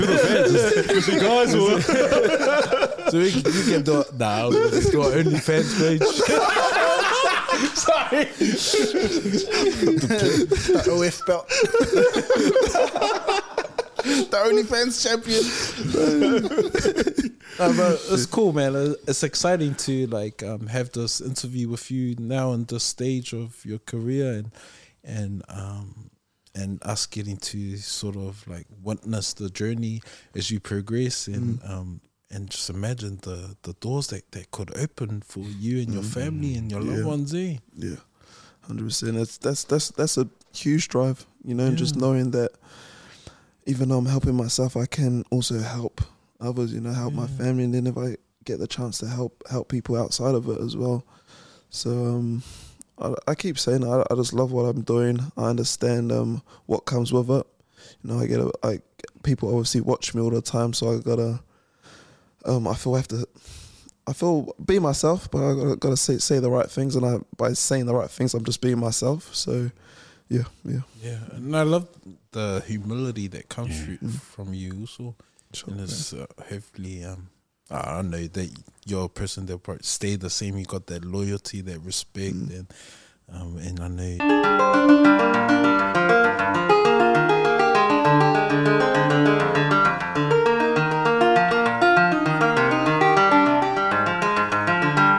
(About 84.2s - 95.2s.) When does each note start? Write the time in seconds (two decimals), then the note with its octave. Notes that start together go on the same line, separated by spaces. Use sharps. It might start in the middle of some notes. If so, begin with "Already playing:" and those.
Already playing: D4
84.29 G#4
84.43 G3
84.59 C5
84.73 D4
84.89 D4
85.04 G3
85.19 A#3
85.34 A#2
85.49 D4
85.64 G3
85.79 G2
85.95 F3
86.09 A#3
86.24 G2
86.39 G2
86.54 F3
86.69 G#4
86.85 A#3
87.00 F4
87.15 D#3
87.29 G#4
87.45 A#3
87.59 G4
87.75 G#3
87.90 D4
88.05 D3
88.20 G4
88.34 G#3
88.50 D3
88.66 G#3
88.80 C4
88.94 D3
89.10 D3
89.26 G#3
89.40 F2
89.55 D3
89.71 G3
89.85 F2
90.00 F2
90.15 D3
90.31 A#4
90.46 A#3
90.60 D#4
90.76 D#3
90.91 A#4
91.05 A#3
91.21 F4
91.36 F3
91.51 A#3
91.66 A#2
91.81 F4
91.97 F3
92.12 D#4
92.26 D#3
92.41 A#3
92.57 C3
92.71 D#4
92.86 D#3
93.01 G4
93.17 G3
93.31 D4
93.46 C3
93.62 G4
93.76 G3
93.91 G#2
94.06 F3
94.22 G#3
94.36 G#2
94.52 G#2
94.67 F3
94.82 D3
94.97 G3